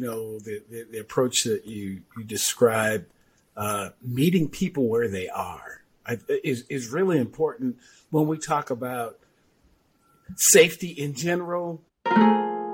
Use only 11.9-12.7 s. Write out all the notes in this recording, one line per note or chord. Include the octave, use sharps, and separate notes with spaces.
A#4
F4
A3
G#4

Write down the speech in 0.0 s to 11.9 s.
know the, the, the approach that you you describe. Uh, meeting people where they are I, is is really important when we talk about safety in general,